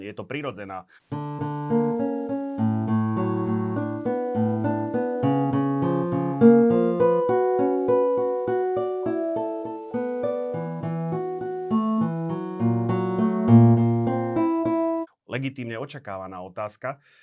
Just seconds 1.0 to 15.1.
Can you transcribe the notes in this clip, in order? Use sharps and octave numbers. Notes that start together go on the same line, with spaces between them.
D3
D3
A#3
C#4
C#4
A2
A2
F#3
A2
D4
B3
A2
D4
B3
C#3
C#3
F3
C#3
A#3
F3
B4
F#4
C#4
B4
F#4
F#4
D5
E4
A4
A4
B3
D5
E3
E3
F#4
F#4
A3
E3
F#3
A#2
F#3
A3
A#2
A#2
C4
E4
E4